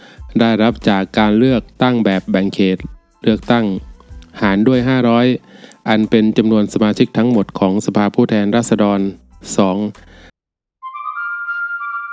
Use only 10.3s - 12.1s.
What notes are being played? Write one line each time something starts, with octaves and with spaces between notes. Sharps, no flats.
C6
D6
D#6
F6
F6
D6
F6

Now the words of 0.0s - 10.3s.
ได้รับจากการเลือกตั้งแบบแบ่งเขตเลือกตั้งหารด้วย 500 อันเป็นจำนวนสมาชิกทั้งหมดของสภาผู้แทนราษฎร 2.